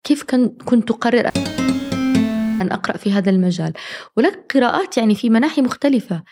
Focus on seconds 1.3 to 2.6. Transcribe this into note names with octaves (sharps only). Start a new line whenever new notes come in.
C#4
D#4
C4
C#4
C4
A3